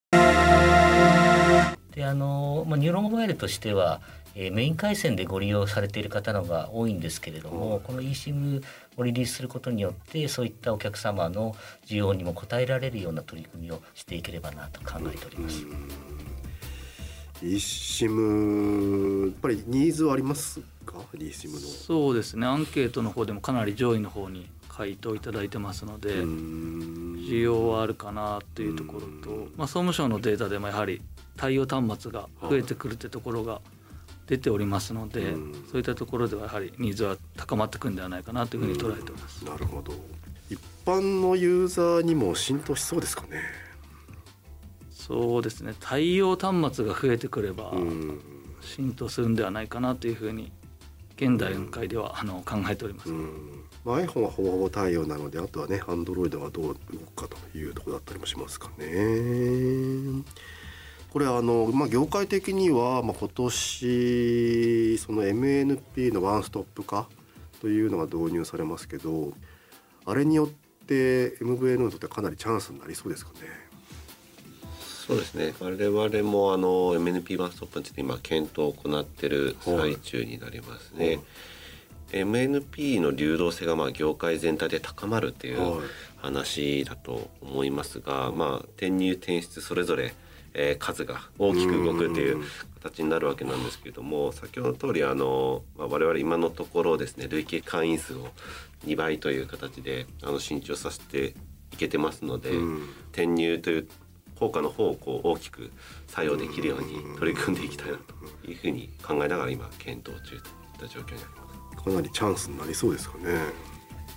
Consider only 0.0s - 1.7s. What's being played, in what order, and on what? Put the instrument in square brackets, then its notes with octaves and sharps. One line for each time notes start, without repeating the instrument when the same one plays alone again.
[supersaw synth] D#2 F3 F4 E5 F5 A#6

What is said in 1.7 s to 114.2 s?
い、であの、まあ、ニューロモバイルとしては えー、メイン回線でご利用されている方のが多いんですけれども、うん、この eSIM をリリースすることによってそういったお客様の需要にも応えられるような取り組みをしていければなと考えております。eSIM やっぱりニーズはありますか？eSIM の。そうですね。アンケートの方でもかなり上位の方に回答いただいてますので需要はあるかなというところと、まあ、総務省のデータでもやはり対応端末が増えてくるってところが出ておりますので、そういったところではやはりニーズは高まってくるんではないかなというふうに捉えております。なるほど。一般のユーザーにも浸透しそうですかね。そうですね。対応端末が増えてくれば浸透するんではないかなというふうに 現段階ではあの考えております、まあ、iPhone はほぼほぼ対応なのであとはね Android がどう動くかというところだったりもしますかね。これあの、まあ、業界的には、まあ、今年その MNP のワンストップ化 というのが導入されますけどあれによっ て MVN にとってかなりチャンスになりそうですかね。そうですね。我々もあの MNP ワンストップについて今検討を行ってい。る最中になりますね。MNP の流動性がまあ業界全体で高まるっていう 話だと思いますが、まあ、転入転出それぞれえー、数が大きく動くっていう形になるわけなんですけれども先ほどの通りあの、まあ、我々今のところですね累計会員数を 2倍という形であの伸長させて いけてますので、転入という効果の方をこう大きく作用できるように取り組んでいきたいなというふうに考えながら今検討中といった状況にあります。かなりチャンスになりそうですかね。